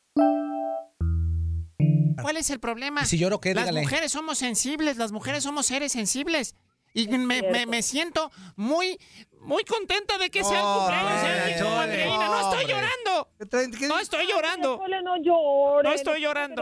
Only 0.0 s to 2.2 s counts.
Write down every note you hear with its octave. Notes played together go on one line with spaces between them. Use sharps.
D4 E5 G5
E2
D3 E3